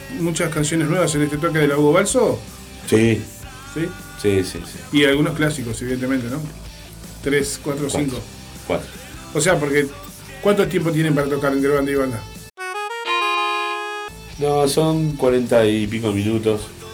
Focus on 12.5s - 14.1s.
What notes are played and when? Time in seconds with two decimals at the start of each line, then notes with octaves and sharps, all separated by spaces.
12.59 F#4
12.74 G#4
12.90 A#4
13.05 F4 A#4
13.21 G#4
13.37 G#4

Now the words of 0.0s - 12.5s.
muchas canciones nuevas en este toque del Hugo Balso. Sí, ¿sí? sí, sí, sí. Y algunos clásicos, evidentemente, ¿no? Tres, cuatro, cinco. Cuatro. O sea, porque ¿cuánto tiempo tienen para tocar entre banda y banda?